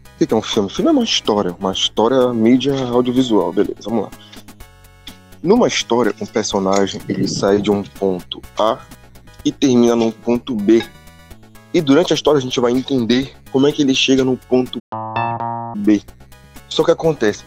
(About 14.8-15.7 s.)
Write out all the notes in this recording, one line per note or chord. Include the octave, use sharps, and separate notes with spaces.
A2
A#2 A5
A#2